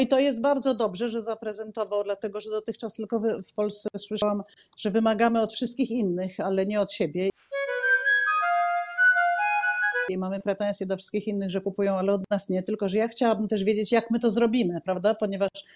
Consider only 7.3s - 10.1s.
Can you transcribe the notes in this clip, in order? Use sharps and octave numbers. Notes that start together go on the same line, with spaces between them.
C#5
B4
G6
G#6
D#6
F5
F#6
F5
G#5
F#6
G#6
B4